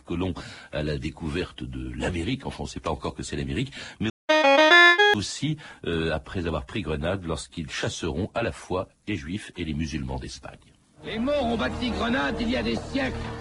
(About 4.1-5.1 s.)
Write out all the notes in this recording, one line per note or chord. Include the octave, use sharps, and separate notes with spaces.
D#4
C#4
D#4
F4
G#4